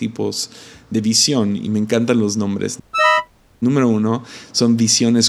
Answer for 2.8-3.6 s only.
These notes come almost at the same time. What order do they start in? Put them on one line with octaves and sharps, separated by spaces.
E6 D#5 B5